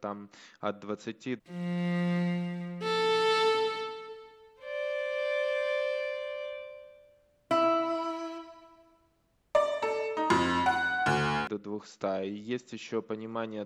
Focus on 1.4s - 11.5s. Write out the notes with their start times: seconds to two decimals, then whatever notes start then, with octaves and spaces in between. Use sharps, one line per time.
1.50 F3
2.83 A4
4.61 C5 D5
7.51 E4
9.55 D5
9.82 A4
10.17 D#4
10.30 F2
10.66 F#5
11.06 D2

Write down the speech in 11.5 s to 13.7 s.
до 200. И есть еще понимание